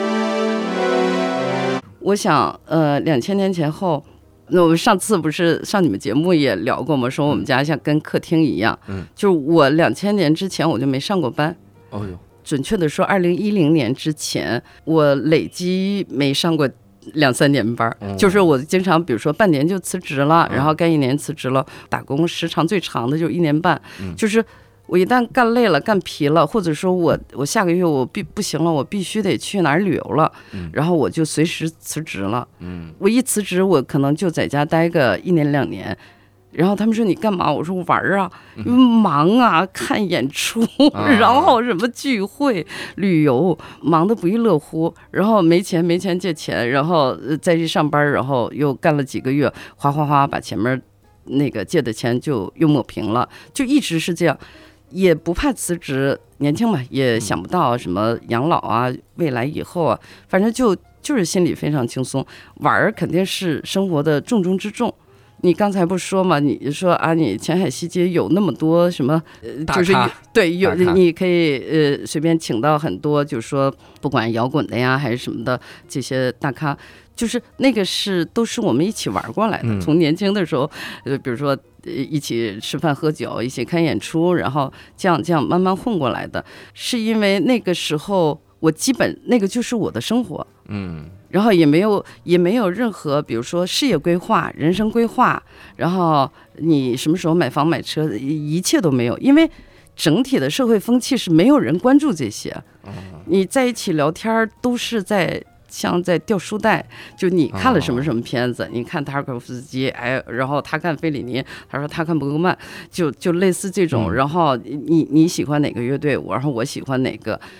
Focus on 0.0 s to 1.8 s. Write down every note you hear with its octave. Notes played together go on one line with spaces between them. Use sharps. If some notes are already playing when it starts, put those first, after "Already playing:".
Already playing: A3 E4 G4 D5
F#3 C4 F#4 B4 E5
C3 F#3 C4 G4 D5